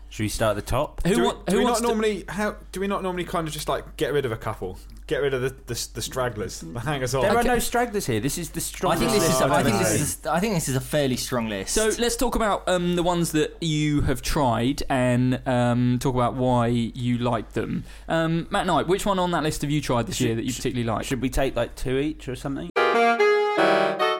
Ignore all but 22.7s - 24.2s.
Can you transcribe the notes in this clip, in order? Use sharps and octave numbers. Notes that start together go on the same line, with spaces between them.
B2 F4 G4 G#4 A#4
A#3
G#4
D#3 F#3 G3 E4
F#4 A4 D#5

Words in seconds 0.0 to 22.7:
Should we start at the top? Who, do we, want, do who we wants not to- normally how do we not normally kind of just like get rid of a couple, get rid of the the, the stragglers, the hangers on? There are Okay. no stragglers here. This is the I strongest think this is. list I I've think ever this seen. is. I think this is a fairly strong list. So let's talk about um, the ones that you have tried and um, talk about why you like them. Um, Matt Knight, which one on that list have you tried this Should- year that you should- particularly like? Should we take like two each or something?